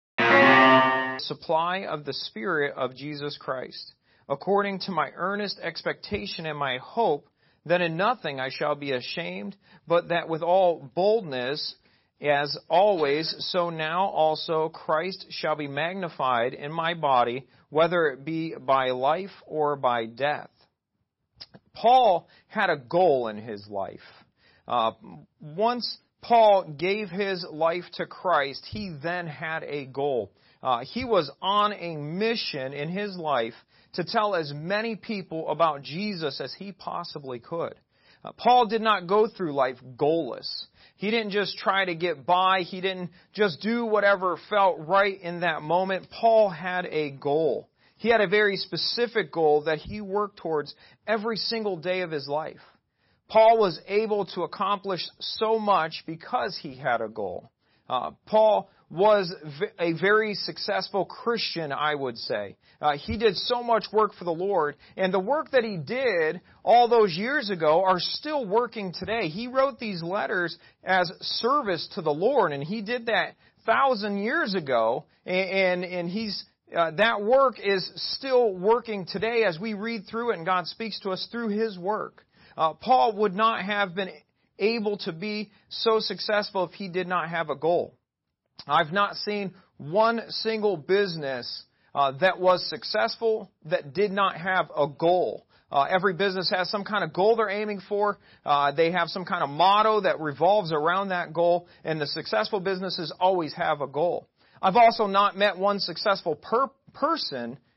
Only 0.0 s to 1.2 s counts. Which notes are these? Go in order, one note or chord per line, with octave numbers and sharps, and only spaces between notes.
A#2
C#4
C3